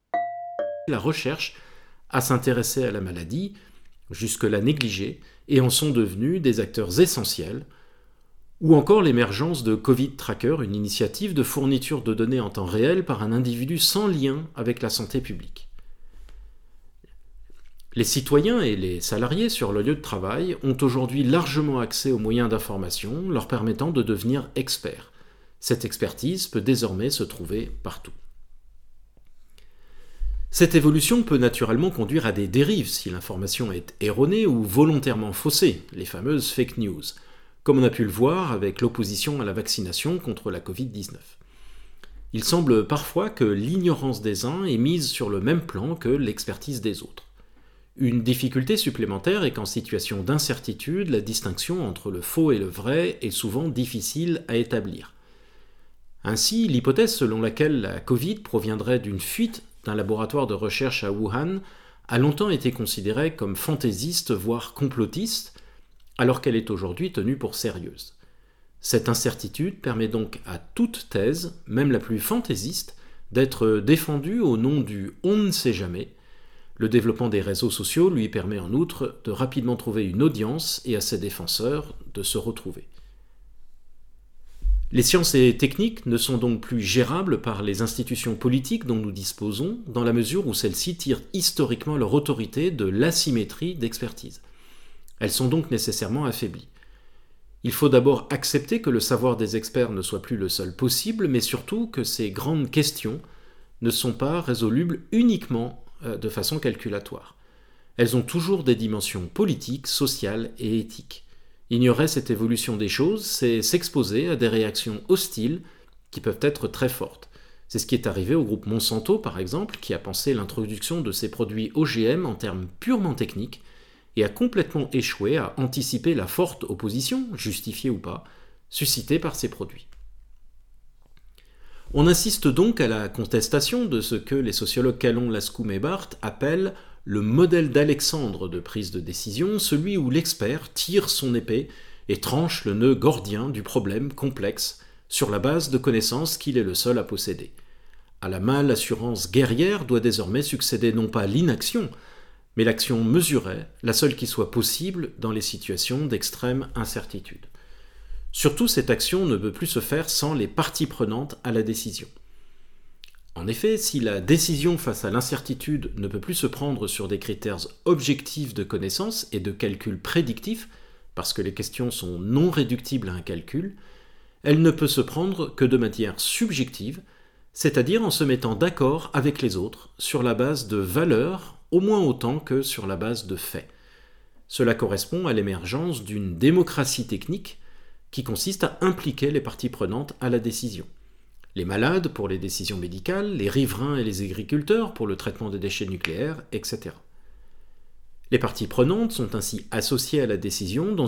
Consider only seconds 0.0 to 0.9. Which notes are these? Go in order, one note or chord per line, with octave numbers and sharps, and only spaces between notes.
F5
D5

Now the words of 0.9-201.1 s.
la recherche à s'intéresser à la maladie, jusque-là négligée, et en sont devenus des acteurs essentiels, ou encore l'émergence de Covid Tracker, une initiative de fourniture de données en temps réel par un individu sans lien avec la santé publique. Les citoyens et les salariés sur le lieu de travail ont aujourd'hui largement accès aux moyens d'information leur permettant de devenir experts. Cette expertise peut désormais se trouver partout. Cette évolution peut naturellement conduire à des dérives si l'information est erronée ou volontairement faussée, les fameuses fake news, comme on a pu le voir avec l'opposition à la vaccination contre la Covid-19. Il semble parfois que l'ignorance des uns est mise sur le même plan que l'expertise des autres. Une difficulté supplémentaire est qu'en situation d'incertitude, la distinction entre le faux et le vrai est souvent difficile à établir. Ainsi, l'hypothèse selon laquelle la Covid proviendrait d'une fuite d'un laboratoire de recherche à Wuhan a longtemps été considérée comme fantaisiste, voire complotiste, alors qu'elle est aujourd'hui tenue pour sérieuse. Cette incertitude permet donc à toute thèse, même la plus fantaisiste, d'être défendue au nom du on ne sait jamais, le développement des réseaux sociaux lui permet en outre de rapidement trouver une audience et à ses défenseurs de se retrouver. Les sciences et techniques ne sont donc plus gérables par les institutions politiques dont nous disposons, dans la mesure où celles-ci tirent historiquement leur autorité de l'asymétrie d'expertise. Elles sont donc nécessairement affaiblies. Il faut d'abord accepter que le savoir des experts ne soit plus le seul possible, mais surtout que ces grandes questions ne sont pas résolubles uniquement de façon calculatoire. Elles ont toujours des dimensions politiques, sociales et éthiques. Ignorer cette évolution des choses, c'est s'exposer à des réactions hostiles qui peuvent être très fortes. C'est ce qui est arrivé au groupe Monsanto, par exemple, qui a pensé l'introduction de ces produits OGM en termes purement techniques et a complètement échoué à anticiper la forte opposition, justifiée ou pas, suscitée par ces produits. On insiste donc à la contestation de ce que les sociologues Calon, Lascoum et Barthes appellent le modèle d'Alexandre de prise de décision, celui où l'expert tire son épée et tranche le nœud gordien du problème complexe sur la base de connaissances qu'il est le seul à posséder. À la mal assurance guerrière doit désormais succéder non pas l'inaction, mais l'action mesurée, la seule qui soit possible dans les situations d'extrême incertitude. Surtout, cette action ne peut plus se faire sans les parties prenantes à la décision. En effet, si la décision face à l'incertitude ne peut plus se prendre sur des critères objectifs de connaissance et de calcul prédictif, parce que les questions sont non réductibles à un calcul, elle ne peut se prendre que de manière subjective, c'est-à-dire en se mettant d'accord avec les autres sur la base de valeurs au moins autant que sur la base de faits. Cela correspond à l'émergence d'une démocratie technique qui consiste à impliquer les parties prenantes à la décision les malades pour les décisions médicales, les riverains et les agriculteurs pour le traitement des déchets nucléaires, etc. Les parties prenantes sont ainsi associées à la décision dans